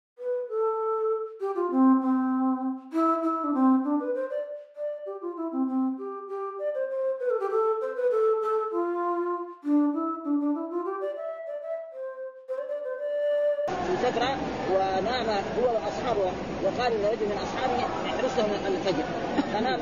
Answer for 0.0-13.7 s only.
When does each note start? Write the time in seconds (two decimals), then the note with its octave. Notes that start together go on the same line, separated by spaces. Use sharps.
0.18 B4
0.49 A4
1.40 G4
1.55 F4
1.71 C4
2.02 C4
2.93 E4
3.23 E4
3.44 D4
3.54 C4
3.84 D4
4.00 B4
4.15 C5
4.30 D5
4.76 D5
5.06 G4
5.22 F4
5.37 E4
5.52 C4
5.67 C4
5.98 G4
6.28 G4
6.59 D5
6.74 C5
6.90 C5
7.20 B4
7.30 A4
7.40 G4
7.50 A4
7.81 C5
7.96 B4
8.11 A4
8.42 A4
8.72 F4
9.64 D4
9.94 E4
10.25 D4
10.40 D4
10.55 E4
10.70 F4
10.85 G4
11.01 D5
11.16 E5
11.46 D5
11.62 E5
11.92 C5
12.48 C5
12.58 D5
12.68 D5
12.84 C5
12.99 D5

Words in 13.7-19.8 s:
في فتره ونام هو وأصحابه وقال لرجل من أصحابه احرس لهم الفجر. فنام